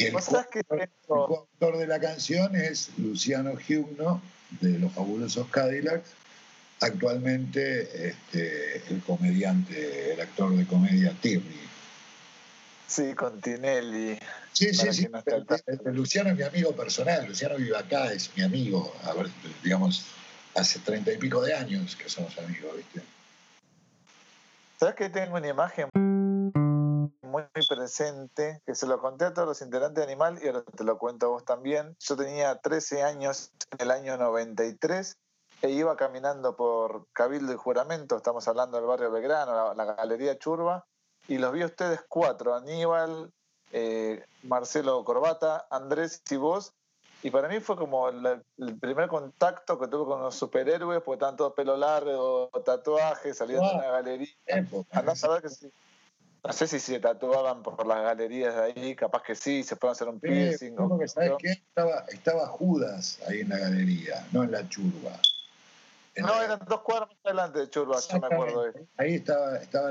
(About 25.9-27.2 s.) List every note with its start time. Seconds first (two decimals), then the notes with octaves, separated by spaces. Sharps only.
25.96 G3
26.55 D3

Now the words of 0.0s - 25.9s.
el, autor de la canción es Luciano Giugno, de los fabulosos Cadillacs, actualmente este, el comediante, el actor de comedia Tirri. Sí, con Tinelli. Sí, sí, sí. Luciano es mi amigo personal. Luciano vive acá, es mi amigo. digamos, hace treinta y pico de años que somos amigos, ¿viste? ¿Sabes que tengo una imagen